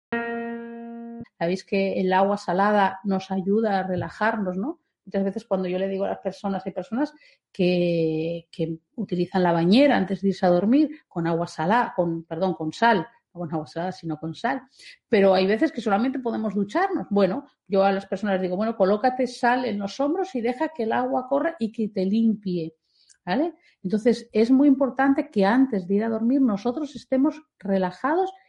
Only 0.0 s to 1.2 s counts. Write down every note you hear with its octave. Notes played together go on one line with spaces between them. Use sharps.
A#3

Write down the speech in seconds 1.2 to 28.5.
sabéis que el agua salada nos ayuda a relajarnos, ¿no? Muchas veces cuando yo le digo a las personas, hay personas que, que utilizan la bañera antes de irse a dormir con agua salada, con, perdón, con sal, con agua salada, sino con sal. Pero hay veces que solamente podemos ducharnos. Bueno, yo a las personas les digo, bueno, colócate sal en los hombros y deja que el agua corra y que te limpie. ¿Vale? Entonces, es muy importante que antes de ir a dormir nosotros estemos relajados